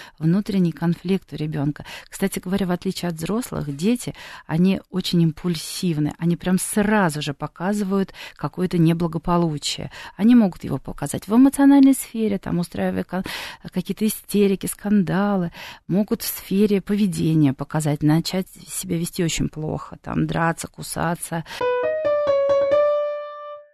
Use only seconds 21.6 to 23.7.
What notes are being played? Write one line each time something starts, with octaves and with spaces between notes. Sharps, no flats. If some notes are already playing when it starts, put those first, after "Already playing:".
B4
D#5
D5
C#5
C#5
C#5
D5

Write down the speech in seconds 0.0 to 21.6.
внутренний конфликт у ребенка. Кстати говоря, в отличие от взрослых, дети, они очень импульсивны. Они прям сразу же показывают какое-то неблагополучие. Они могут его показать в эмоциональной сфере, там устраивая какие-то истерики, скандалы. Могут в сфере поведения показать, начать себя вести очень плохо, там драться, кусаться,